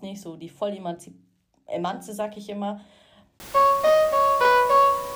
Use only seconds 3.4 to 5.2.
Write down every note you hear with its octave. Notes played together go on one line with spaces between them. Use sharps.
C#5
D#5
C#5
B4
C#5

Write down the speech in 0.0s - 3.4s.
nicht. So die voll Emanze, sag ich immer.